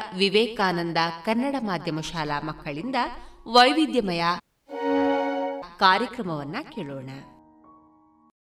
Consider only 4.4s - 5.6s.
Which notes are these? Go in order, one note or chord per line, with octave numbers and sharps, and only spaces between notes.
C#4 A#4 F#5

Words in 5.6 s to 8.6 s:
ಕಾರ್ಯಕ್ರಮವನ್ನ ಕೇಳೋಣ.